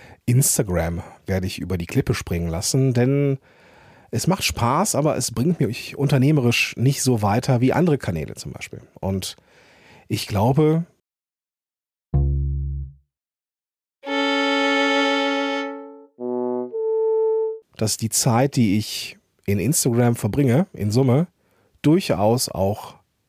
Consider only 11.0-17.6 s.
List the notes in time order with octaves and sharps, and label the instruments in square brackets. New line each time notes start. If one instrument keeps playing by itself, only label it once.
[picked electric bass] C#2
[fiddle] C#4 A4
[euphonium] B2
A4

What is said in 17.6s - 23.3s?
dass die Zeit, die ich in Instagram verbringe, in Summe, durchaus auch